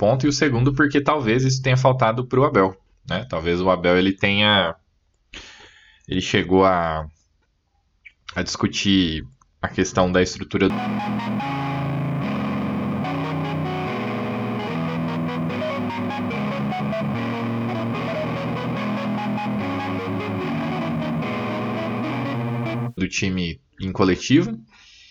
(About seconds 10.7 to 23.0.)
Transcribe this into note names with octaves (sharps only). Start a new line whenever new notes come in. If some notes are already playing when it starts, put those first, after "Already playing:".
Already playing: A#2 G#3 B3
F#5
G#5
A#5
E2 C#3 C#4 G#5
F#2 C#3 G#3 B3
F#2 D#3 F#3 C#4 F#5
A#4
G#4
F#4
A#2 G#3 B3
G#4
G#2 E3 B3 A#4
B4
A#4
B4
G#2 F#3 B3 B4
D#5
C#5
A#5
G#5
E2 C#3 G#3 B3 A#4
C#5
F#5
E5
A#2 A#3 C#4
A#4
F#4
E4
E2 B2 A#3 C#4 G#4
E5
D#5
C#5
B4
B2 G#3 B3 C#5
C#5
G#5
G#5
G#2 F#3 C#4
G#5
A#4
G#4
E2 D#3 A#3 C#4 F#4
E4
F#4
E4
D#4
A#2 G#3 B3
D#4
E4
B2 A#3 C#4 D#4
C#4
E4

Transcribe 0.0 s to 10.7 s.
ponto, e o segundo porque talvez isso tenha faltado pro Abel, né? Talvez o Abel ele tenha ele chegou a a discutir a questão da estrutura